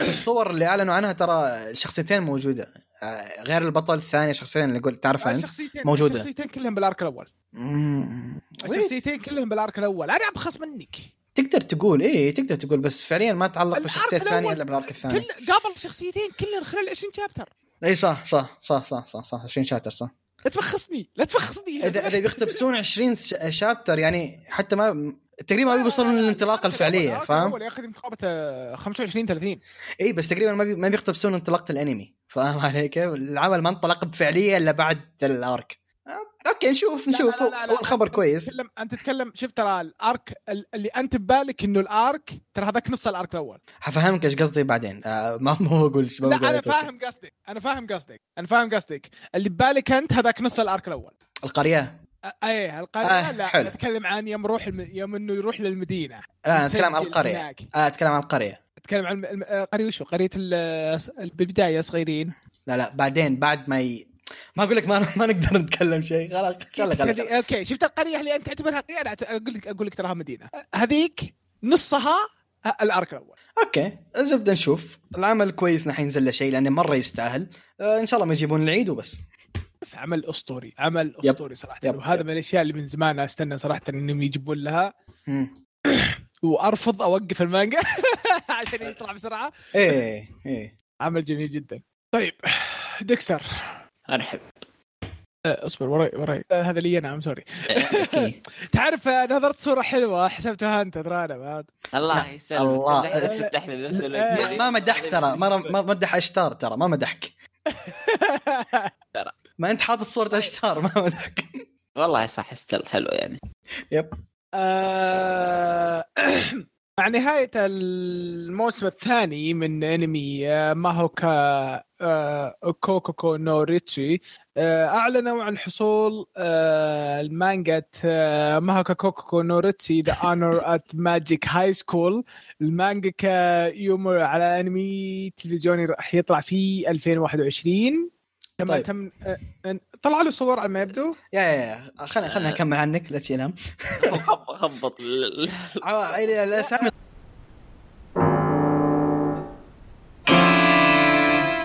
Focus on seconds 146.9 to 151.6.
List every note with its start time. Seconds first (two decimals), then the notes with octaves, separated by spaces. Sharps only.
148.16 G#1 F#2 A#2
148.48 D3
150.28 D3 F3 C4 C#4 E4 F4